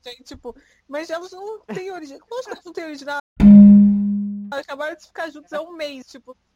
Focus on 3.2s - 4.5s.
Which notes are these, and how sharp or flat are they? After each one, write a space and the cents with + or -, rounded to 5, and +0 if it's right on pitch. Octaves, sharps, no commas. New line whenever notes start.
G#3 -35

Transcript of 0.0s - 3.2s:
Aí, tipo, mas elas não têm original. Como que elas não têm original?